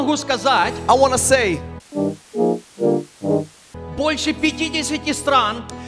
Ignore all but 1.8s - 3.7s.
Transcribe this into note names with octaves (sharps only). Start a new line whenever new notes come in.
G2 D#3 G3 D4
F3 A#3 D#4 G#4
D3 G3 A#3 F4 A#4
G2 D#3 G#3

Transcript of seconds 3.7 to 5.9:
больше 50 стран,